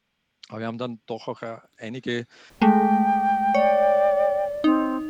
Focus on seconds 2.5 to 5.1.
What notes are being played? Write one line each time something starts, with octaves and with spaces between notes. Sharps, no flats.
G#3 A3 G5
C#5 D5
C4 D#4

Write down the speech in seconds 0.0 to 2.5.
Aber wir haben dann doch auch äh, einige